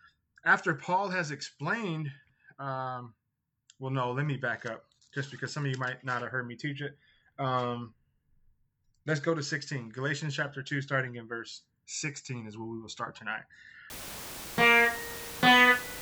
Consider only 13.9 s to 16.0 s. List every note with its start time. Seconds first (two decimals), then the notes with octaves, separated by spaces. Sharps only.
14.58 A#3
15.43 B3